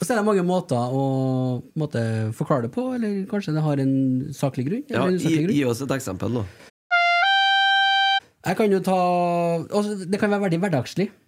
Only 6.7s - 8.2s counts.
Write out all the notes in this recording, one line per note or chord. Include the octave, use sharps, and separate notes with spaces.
F5
G5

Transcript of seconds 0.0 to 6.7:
Og så er det mange måter å måte, forklare det på, eller kanskje det har en saklig grunn? Ja, en gi, grunn. gi oss et eksempel, da.